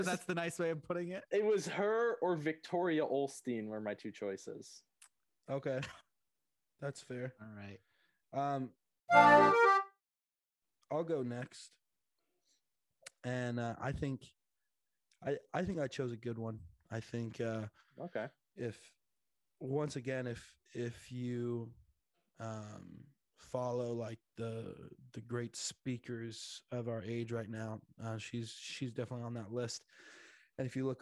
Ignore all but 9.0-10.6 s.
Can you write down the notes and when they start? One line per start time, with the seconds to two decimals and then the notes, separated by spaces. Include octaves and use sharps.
9.11 A#2 F3 D4 F5
9.24 D5
9.38 G4
9.52 A#4
9.64 G4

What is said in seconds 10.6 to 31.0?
I'll go next, and uh, I think, I I think I chose a good one. I think uh, Okay. if once again if if you um follow like the the great speakers of our age right now uh, she's she's definitely on that list and if you look